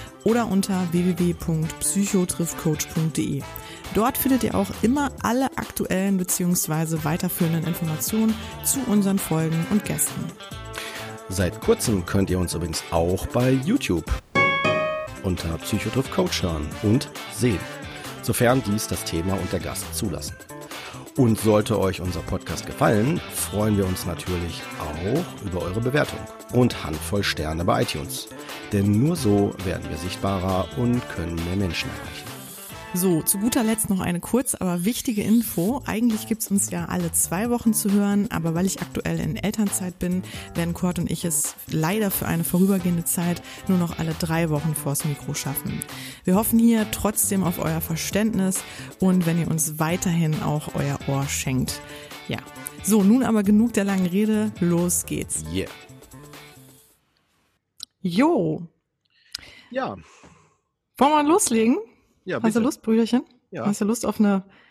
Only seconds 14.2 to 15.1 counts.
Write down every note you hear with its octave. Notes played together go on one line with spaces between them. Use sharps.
C#5
D#5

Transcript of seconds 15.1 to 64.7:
unter Psychotriff Coach hören und sehen sofern dies das Thema und der Gast zulassen. Und sollte euch unser Podcast gefallen, freuen wir uns natürlich auch über eure Bewertung und Handvoll Sterne bei iTunes. Denn nur so werden wir sichtbarer und können mehr Menschen erreichen. So, zu guter Letzt noch eine kurz, aber wichtige Info. Eigentlich gibt's uns ja alle zwei Wochen zu hören, aber weil ich aktuell in Elternzeit bin, werden Kurt und ich es leider für eine vorübergehende Zeit nur noch alle drei Wochen vors Mikro schaffen. Wir hoffen hier trotzdem auf euer Verständnis und wenn ihr uns weiterhin auch euer Ohr schenkt. Ja. So, nun aber genug der langen Rede. Los geht's. Yeah. Jo. Ja. Wollen wir loslegen? Ja, Hast du Lust, Brüderchen? Ja. Hast du Lust auf eine